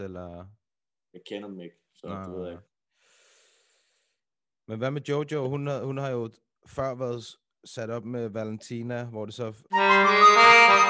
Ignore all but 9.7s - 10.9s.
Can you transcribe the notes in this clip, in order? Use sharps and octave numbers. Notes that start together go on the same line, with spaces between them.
G3 A#5
C6
G#3 D6
D#6
A#3
D#6
G3
D#6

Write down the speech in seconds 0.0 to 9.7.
eller... Jeg kender dem ikke, så Nej, det ved jeg ikke. Men hvad med Jojo? Hun har, hun har jo før været sat op med Valentina, hvor det så